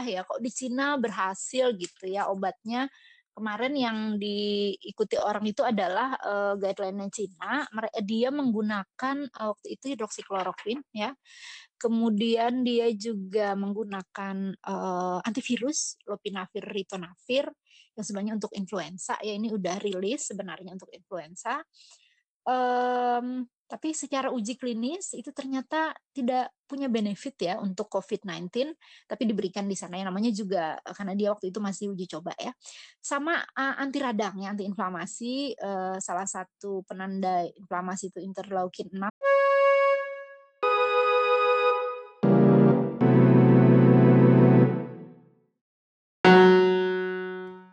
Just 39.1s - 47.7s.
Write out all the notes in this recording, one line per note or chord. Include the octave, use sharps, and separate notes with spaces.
C#5
G#4 B4 D#6
C#3 E3 G3 A#3
C3 E3 F#3 A3 B3
F#3